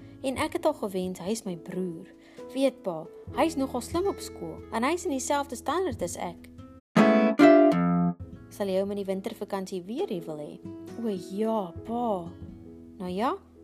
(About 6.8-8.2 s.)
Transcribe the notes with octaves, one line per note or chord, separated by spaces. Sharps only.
G#3 A3 B3 C#4 E4
D4 F4 G4 E5
F2